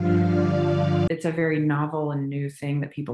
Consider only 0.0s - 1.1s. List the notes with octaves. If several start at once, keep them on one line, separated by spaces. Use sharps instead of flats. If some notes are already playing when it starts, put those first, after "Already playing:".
Already playing: G2 D3 F3 F5
D5